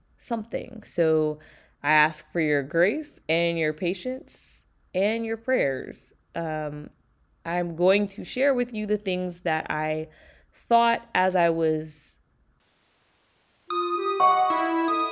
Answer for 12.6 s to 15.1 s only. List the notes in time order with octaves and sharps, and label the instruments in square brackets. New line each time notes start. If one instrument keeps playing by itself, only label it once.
[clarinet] F4 [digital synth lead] D#6
[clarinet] G4
[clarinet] D#5 [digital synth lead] F#5 [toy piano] C#6
[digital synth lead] E4
[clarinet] A4 [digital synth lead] D#6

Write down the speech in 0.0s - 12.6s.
something. So I ask for your grace and your patience and your prayers. Um, I'm going to share with you the things that I thought as I was